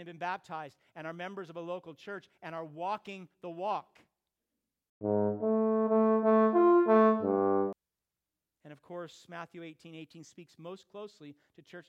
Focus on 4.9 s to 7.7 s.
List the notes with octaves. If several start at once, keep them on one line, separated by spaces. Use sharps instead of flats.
G#2
A3
A3
A3
F4
A3
G2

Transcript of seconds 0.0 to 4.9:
have been baptized and are members of a local church and are walking the walk.